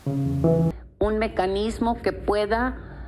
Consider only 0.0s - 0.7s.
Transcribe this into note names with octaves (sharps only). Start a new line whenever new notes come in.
C#3
E2
E3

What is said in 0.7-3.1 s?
un mecanismo que pueda